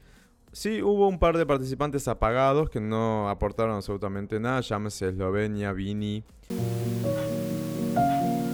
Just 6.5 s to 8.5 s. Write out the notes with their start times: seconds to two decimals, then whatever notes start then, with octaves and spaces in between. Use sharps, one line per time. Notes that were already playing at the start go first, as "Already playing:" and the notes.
Already playing: F#3 A#3
6.58 A#2
6.81 F#3 A#3
7.04 D#3 C#5
7.27 F#3 A#3
7.50 D#3
7.74 F#3 A#3
7.96 C#3 F5
8.20 F3 A#3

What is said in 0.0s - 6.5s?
Sí, hubo un par de participantes apagados que no aportaron absolutamente nada. Llámese Eslovenia, Vini,